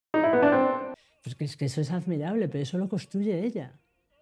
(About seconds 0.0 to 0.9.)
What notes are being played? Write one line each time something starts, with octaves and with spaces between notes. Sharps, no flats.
D#4
E4
B3
D4
C4